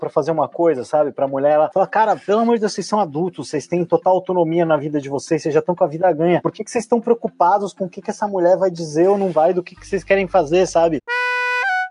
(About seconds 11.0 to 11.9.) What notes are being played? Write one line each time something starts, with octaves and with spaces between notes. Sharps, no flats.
B4
G5
F#5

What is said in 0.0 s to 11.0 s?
pra fazer uma coisa, sabe? Pra mulher, ela fala, cara, pelo amor de Deus, vocês são adultos, vocês têm total autonomia na vida de vocês, vocês já estão com a vida ganha. Por que, que vocês estão preocupados com o que, que essa mulher vai dizer ou não vai, do que, que vocês querem fazer, sabe?